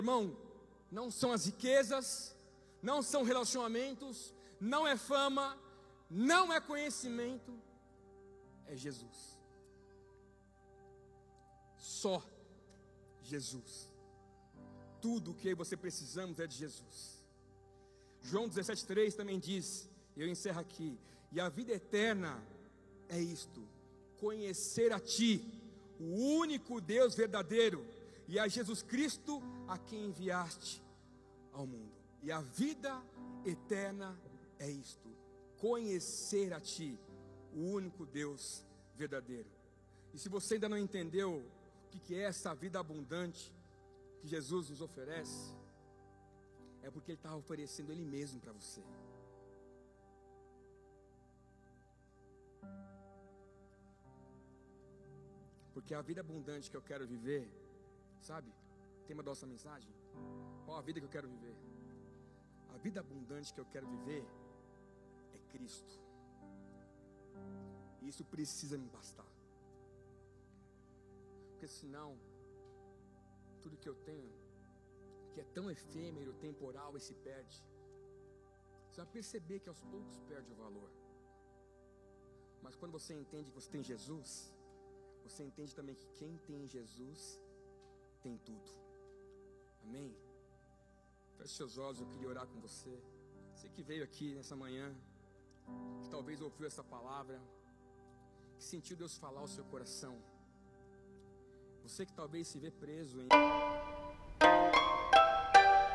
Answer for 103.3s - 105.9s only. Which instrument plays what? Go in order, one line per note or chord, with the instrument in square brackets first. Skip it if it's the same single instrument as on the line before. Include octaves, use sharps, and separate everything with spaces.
[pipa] D4 B5
F3 D#4
C6 C#6
E5 G5
G4 D5 G5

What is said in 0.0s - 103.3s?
irmão, não são as riquezas, não são relacionamentos, não é fama, não é conhecimento, é Jesus. Só Jesus. Tudo o que você precisamos é de Jesus. João 17,3 também diz, eu encerro aqui, e a vida eterna é isto: conhecer a Ti, o único Deus verdadeiro, e a Jesus Cristo a quem enviaste ao mundo. E a vida eterna é isto: conhecer a Ti, o único Deus verdadeiro. E se você ainda não entendeu o que é essa vida abundante que Jesus nos oferece, é porque Ele está oferecendo Ele mesmo para você. Porque a vida abundante que eu quero viver, sabe? Tema da nossa mensagem. Qual a vida que eu quero viver? A vida abundante que eu quero viver Cristo. E isso precisa me bastar. Porque senão, tudo que eu tenho, que é tão efêmero, temporal e se perde. Você vai perceber que aos poucos perde o valor. Mas quando você entende que você tem Jesus, você entende também que quem tem Jesus tem tudo. Amém? Feche seus olhos, eu queria orar com você. Você que veio aqui nessa manhã, que talvez ouviu essa palavra, que sentiu Deus falar ao seu coração. Você que talvez se vê preso em